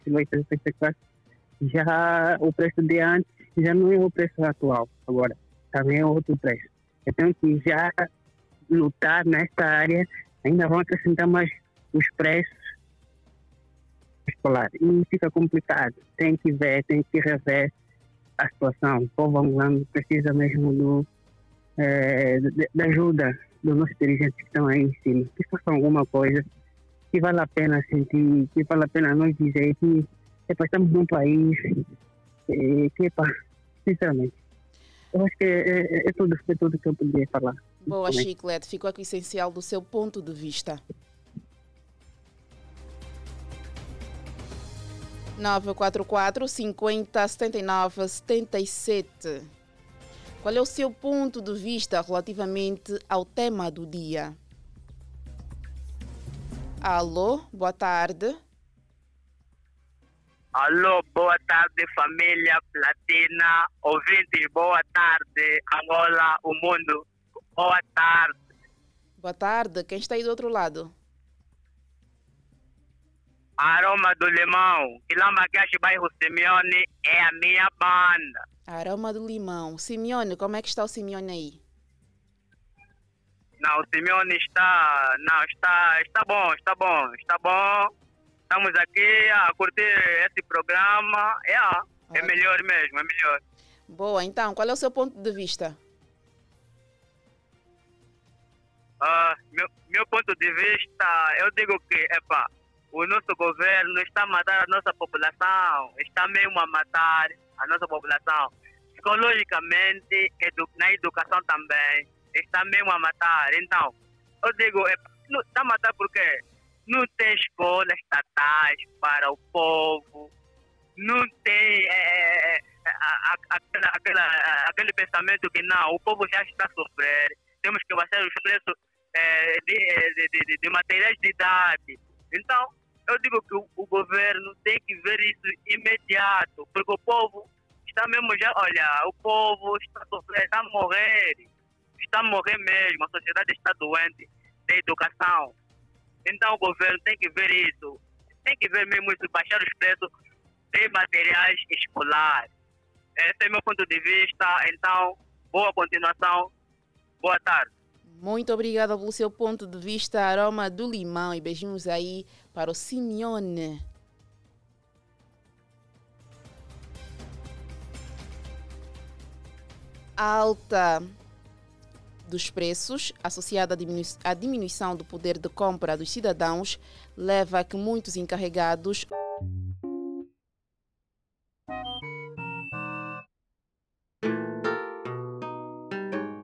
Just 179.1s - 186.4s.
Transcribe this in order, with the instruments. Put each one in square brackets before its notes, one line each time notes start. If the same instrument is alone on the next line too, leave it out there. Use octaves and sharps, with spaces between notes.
[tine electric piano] G#4 D5 G5 A5
F#2
C#4 F4
[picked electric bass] G#1 C4 D4 [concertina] F4 [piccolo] D#5 [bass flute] F#5
[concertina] B3 [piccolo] G7
[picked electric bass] D3 [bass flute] A#4 [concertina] B5 [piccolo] C#7
[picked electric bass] B2 E3 F3 [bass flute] C#4 [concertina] A#4 [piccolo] E7
[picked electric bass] B2 E3 G#3 [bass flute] D#4 [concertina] C5 D5 F#5
[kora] A#2 E3 A3
F4 G4 A4 A#4
B2
D#4
G3
G#2 C#5 G5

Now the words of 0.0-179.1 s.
filho vai sexta classe, já o preço de antes já não é o preço atual. Agora, também é outro preço. Eu tenho que já lutar nesta área, ainda vão acrescentar mais os preços escolar. E fica complicado. Tem que ver, tem que rever a situação. O povo angolano precisa mesmo do, é, da ajuda dos nossos dirigentes que estão aí em cima. Que façam alguma coisa que vale a pena sentir, que vale a pena nós dizer que epa, estamos num país é, que, epa, sinceramente, eu acho que é, é, é, tudo, é tudo que eu podia falar. Boa, Chiclete. Ficou aqui essencial do seu ponto de vista. 944 50 79 77. Qual é o seu ponto de vista relativamente ao tema do dia? Alô, boa tarde. Alô, boa tarde, família Platina, ouvintes, boa tarde, Angola, o mundo, boa tarde. Boa tarde, quem está aí do outro lado? Aroma do Limão, Quilamba Cash Bairro Simeone é a minha banda. Aroma do Limão. Simeone, como é que está o Simeone aí? Não, o Simeone está, não, está, está bom, está bom, está bom. Estamos aqui a curtir esse programa. É, é melhor mesmo, é melhor. Boa, então, qual é o seu ponto de vista? Uh, meu, meu ponto de vista, eu digo que, epa, o nosso governo está a matar a nossa população, está mesmo a matar a nossa população. Psicologicamente, edu na educação também, está mesmo a matar. Então, eu digo, é, não, está a matar porque não tem escolas estatais para o povo, não tem é, é, é a, a, aquela, aquele pensamento que não, o povo já está a sofrer, temos que baixar os preços é, de, de, de, de materiais idade. Então, eu digo que o, o, governo tem que ver isso imediato, porque o povo está mesmo já, olha, o povo está sofrendo, está a morrer, está a morrer mesmo, a sociedade está doente da educação. Então o governo tem que ver isso, tem que ver mesmo isso, baixar os preços de materiais escolares. Esse é meu ponto de vista, então, boa continuação, boa tarde. Muito obrigada pelo seu ponto de vista, aroma do limão. E beijinhos aí para o Simeone. Alta dos preços, associada à diminuição do poder de compra dos cidadãos, leva a que muitos encarregados